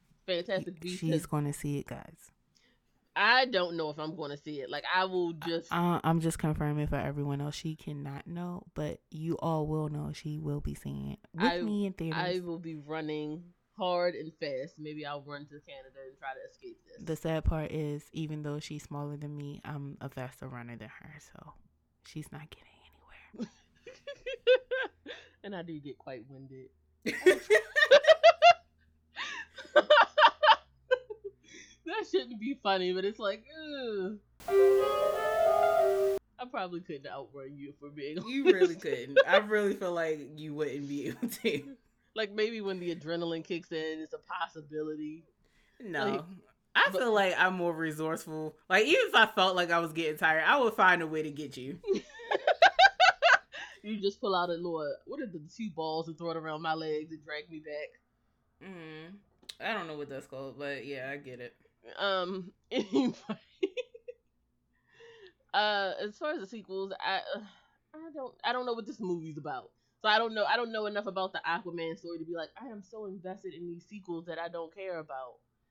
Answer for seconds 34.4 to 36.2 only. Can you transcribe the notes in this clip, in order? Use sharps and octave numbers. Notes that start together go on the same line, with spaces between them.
G4 F5
C5
C5
G#4 C#5
D5
D#5
A4 F5
D#5
E5
F5
G#4 F#5
F5
E5
G4 D#5